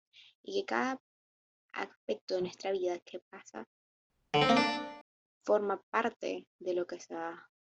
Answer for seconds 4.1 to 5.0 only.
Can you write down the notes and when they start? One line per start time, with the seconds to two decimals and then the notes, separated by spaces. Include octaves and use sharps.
4.34 D3
4.42 C4
4.49 A#3
4.57 D4